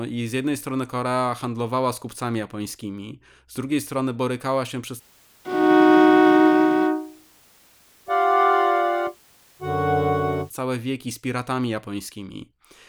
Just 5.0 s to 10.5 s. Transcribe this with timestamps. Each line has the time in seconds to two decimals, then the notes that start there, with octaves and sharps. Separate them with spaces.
5.50 D#4 F#4
8.09 F4 G4 D5 F5 F#5
9.62 F#2 D3 F#4 F#5